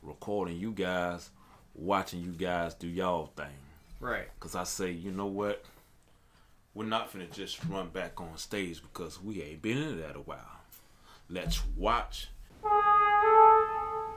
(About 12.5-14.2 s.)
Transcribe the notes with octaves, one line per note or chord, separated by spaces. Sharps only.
G#4
A4